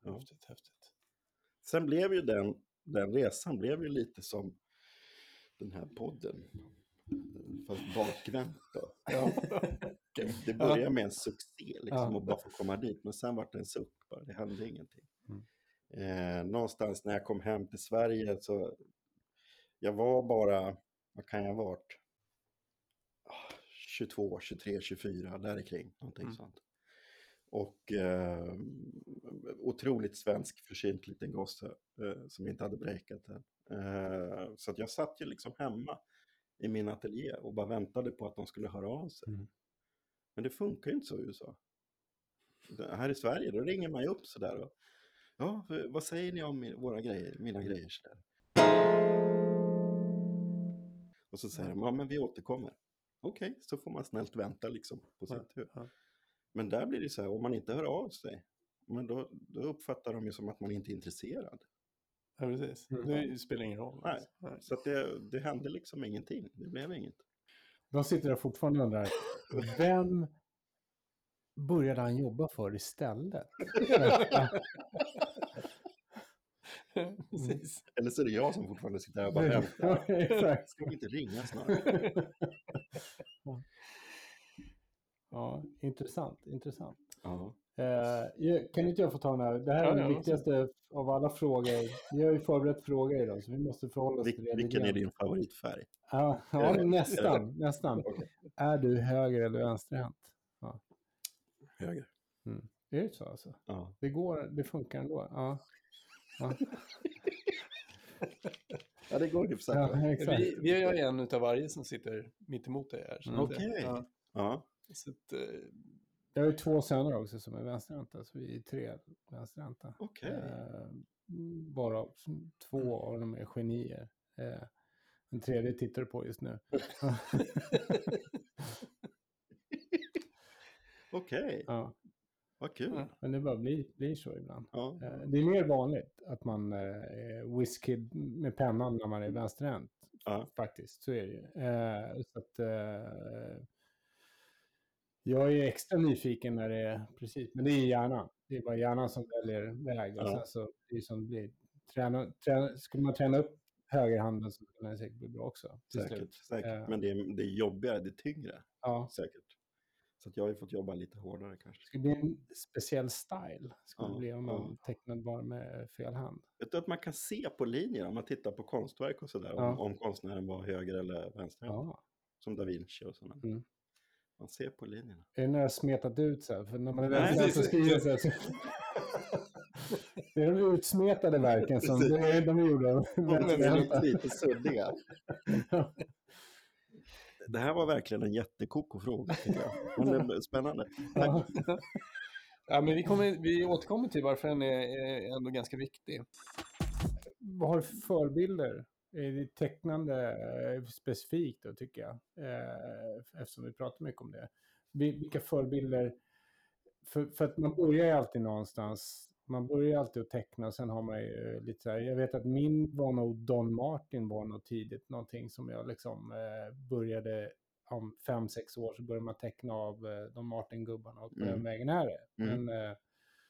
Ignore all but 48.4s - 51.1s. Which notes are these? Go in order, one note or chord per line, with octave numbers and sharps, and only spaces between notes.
F3 G#3 A3 D#4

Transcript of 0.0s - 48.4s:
Ja. Häftigt, häftigt. Sen blev ju den, den resan blev ju lite som den här podden. Fast bakvänt då. Ja. Det började med en succé liksom Ja. och bara få komma dit. Men sen var det en suck bara, det hände ingenting. Mm. Eh, någonstans när jag kom hem till Sverige så jag var bara, vad kan jag ha varit? Ah, 22, 23, 24, där kring någonting Mm. sånt. Och eh, otroligt svensk, försynt liten gosse eh, som inte hade breakat än. Eh, så att jag satt ju liksom hemma i min ateljé och bara väntade på att de skulle höra av sig. Mm. Men det funkar ju inte så i USA. Här i Sverige, då ringer man ju upp sådär och ja, vad säger ni om våra grejer, mina grejer sådär.